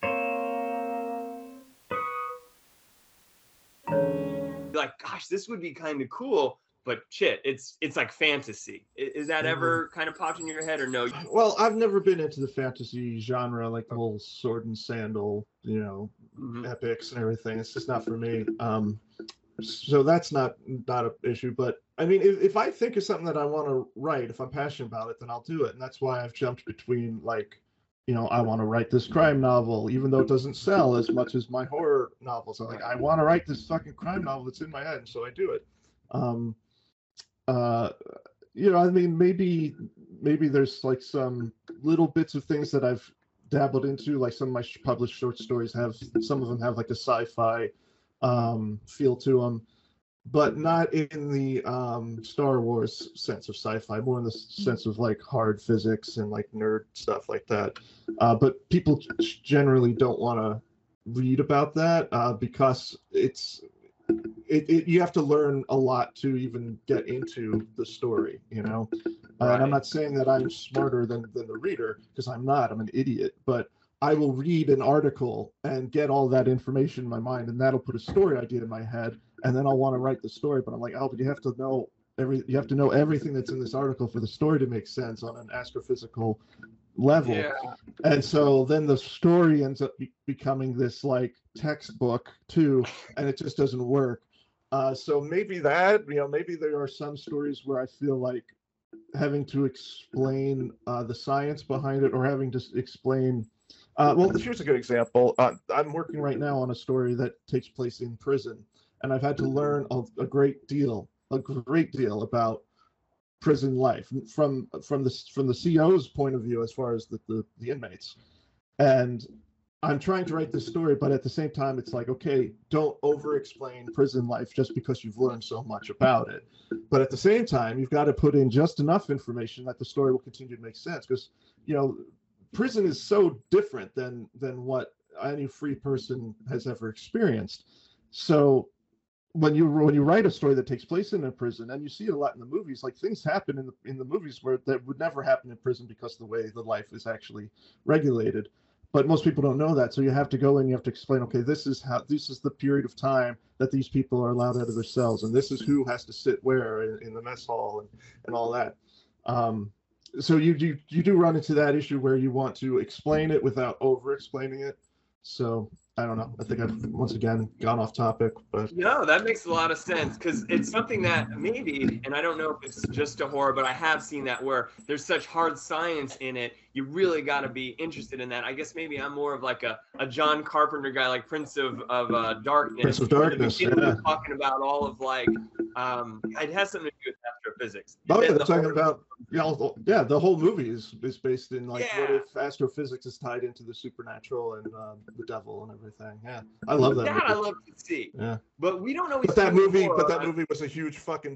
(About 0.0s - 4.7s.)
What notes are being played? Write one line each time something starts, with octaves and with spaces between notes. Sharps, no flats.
A#3 C4 C5 C#5
B4 C#6 D#6
E1 D3 G#3 C#4 C#5 A#5